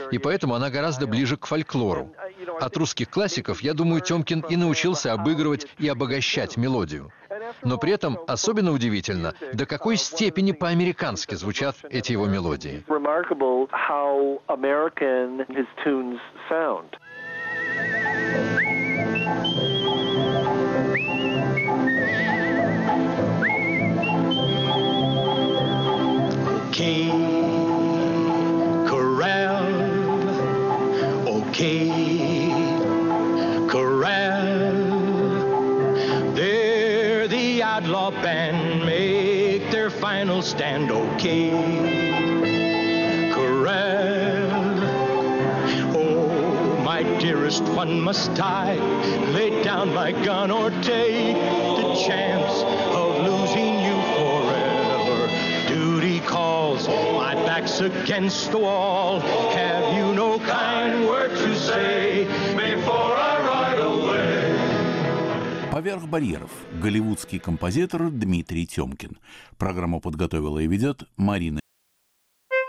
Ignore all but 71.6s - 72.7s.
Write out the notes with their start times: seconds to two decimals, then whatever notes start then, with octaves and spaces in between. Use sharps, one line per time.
72.52 C5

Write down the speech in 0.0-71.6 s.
и поэтому она гораздо ближе к фольклору. От русских классиков, я думаю, Тёмкин и научился обыгрывать и обогащать мелодию. Но при этом особенно удивительно, до какой степени по-американски звучат эти его мелодии. corral. Okay, corral. Outlaw band make their final stand. Okay, corral. Oh, my dearest one, must I lay down my gun or take the chance of losing you forever? Duty calls, my back's against the wall. Have you no kind word to say Поверх барьеров голливудский композитор Дмитрий Тёмкин. Программу подготовила и ведет Марина